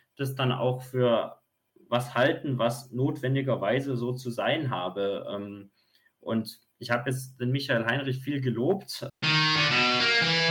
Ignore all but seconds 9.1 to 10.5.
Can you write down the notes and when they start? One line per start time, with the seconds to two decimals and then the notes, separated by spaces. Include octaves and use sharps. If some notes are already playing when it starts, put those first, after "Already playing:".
9.24 D#3
9.56 D3
9.71 B2
10.00 A#3
10.21 E3